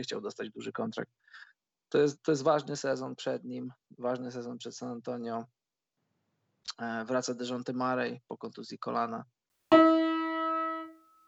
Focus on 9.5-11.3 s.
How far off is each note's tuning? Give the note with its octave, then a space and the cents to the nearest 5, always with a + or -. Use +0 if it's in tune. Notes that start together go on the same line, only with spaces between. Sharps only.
E4 -35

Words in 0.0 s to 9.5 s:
chciał dostać duży kontrakt. To jest, to jest ważny sezon przed nim, ważny sezon przed San Antonio. E, wraca Dejonte Marej po kontuzji kolana.